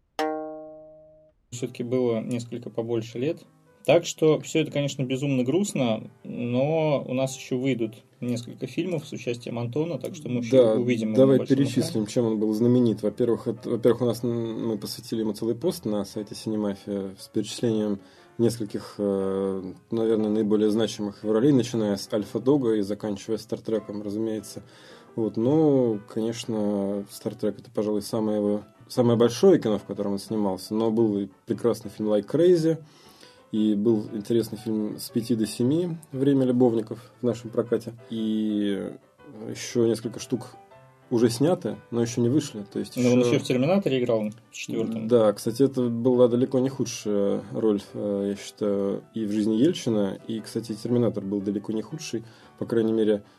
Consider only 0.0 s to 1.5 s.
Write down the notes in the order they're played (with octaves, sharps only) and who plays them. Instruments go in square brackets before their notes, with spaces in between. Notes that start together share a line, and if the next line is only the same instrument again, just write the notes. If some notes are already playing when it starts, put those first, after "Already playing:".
[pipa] D#3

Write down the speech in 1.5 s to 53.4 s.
все-таки было несколько побольше лет. Так что все это, конечно, безумно грустно, но у нас еще выйдут несколько фильмов с участием Антона, так что мы еще да, увидим. Давай перечислим, экране. чем он был знаменит. Во-первых, это, во-первых, у нас мы посвятили ему целый пост на сайте Синемафия с перечислением нескольких, э, наверное, наиболее значимых ролей, начиная с Альфа Дога и заканчивая Стартреком, разумеется. Вот, но, конечно, Стартрек это, пожалуй, самое его самое большое кино, в котором он снимался, но был и прекрасный фильм «Like Crazy», и был интересный фильм «С пяти до семи. Время любовников» в нашем прокате. И еще несколько штук уже сняты, но еще не вышли. То есть но еще... он еще в «Терминаторе» играл в четвертом. Да, кстати, это была далеко не худшая роль, э, я считаю, и в жизни Ельчина. И, кстати, «Терминатор» был далеко не худший. По крайней мере,